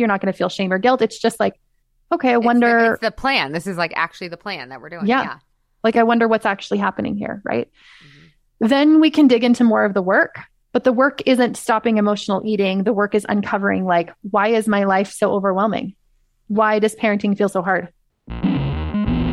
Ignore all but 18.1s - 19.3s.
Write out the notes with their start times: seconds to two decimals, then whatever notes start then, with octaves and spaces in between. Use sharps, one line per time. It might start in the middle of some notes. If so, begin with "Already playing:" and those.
18.30 A#1
18.43 F3 G3 C4 D4
18.56 B1 C#3
18.72 D#2
18.94 G#3
19.06 D1 A#1 E3 B3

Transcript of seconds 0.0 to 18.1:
You're not going to feel shame or guilt. It's just like, okay, I It's the- wonder, It's the, plan. This is like actually the plan that we're doing. Yeah. Yeah. like, I wonder what's actually happening here, right? Mm-hmm. Then we can dig into more of the work. But the work isn't stopping emotional eating. The work is uncovering, like, why is my life so overwhelming? Why does parenting feel so hard?